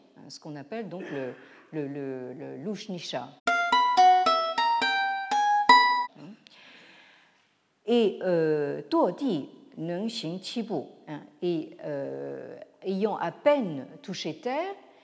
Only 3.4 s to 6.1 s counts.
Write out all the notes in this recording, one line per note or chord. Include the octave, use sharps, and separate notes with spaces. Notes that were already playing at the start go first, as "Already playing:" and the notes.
F5
B5
F#4
E5
A#5
G5
G#5
B5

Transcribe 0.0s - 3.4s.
hein, ce qu'on appelle donc le, le, le, Lushnisha.